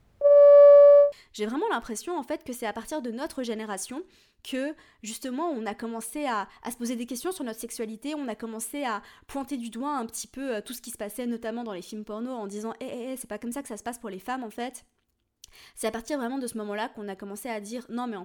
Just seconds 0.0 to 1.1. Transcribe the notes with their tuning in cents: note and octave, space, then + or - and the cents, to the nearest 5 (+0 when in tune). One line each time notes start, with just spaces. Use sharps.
D5 -40